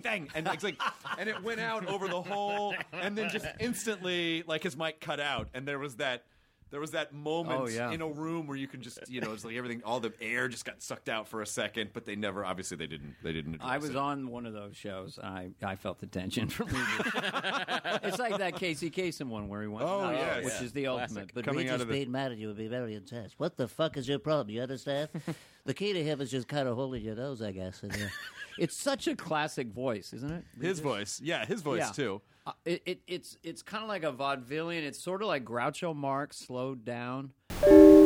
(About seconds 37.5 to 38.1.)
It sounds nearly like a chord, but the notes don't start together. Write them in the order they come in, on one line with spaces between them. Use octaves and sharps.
D5 G4 D#4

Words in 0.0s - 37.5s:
thing!" And it's like, and it went out over the whole, and then just instantly, like his mic cut out, and there was that, there was that moment Oh, yeah. in a room where you can just, you know, it's like everything, all the air just got sucked out for a second, but they never, obviously, they didn't, they didn't. I was it. on one of those shows. And I I felt the tension from Regis. it's like that Casey Kasem one where he went, Oh, nuts, yes. which Yeah. is the Classic. ultimate. But Coming out Regis of the- mad at you would be very intense. What the fuck is your problem? You understand? the key to him is just kind of holding your nose, I guess. And, uh, it's such a classic voice, isn't it? His voice, yeah, his voice Yeah. too. Uh, it, it, it's it's kind of like a vaudevillian. It's sort of like Groucho Marx slowed down